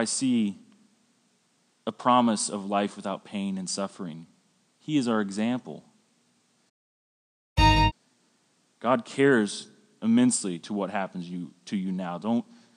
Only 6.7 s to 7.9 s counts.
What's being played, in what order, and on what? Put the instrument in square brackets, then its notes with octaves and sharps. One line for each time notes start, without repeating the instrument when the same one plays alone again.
[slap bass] G1 G#2 D#3 [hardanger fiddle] D#4 A#5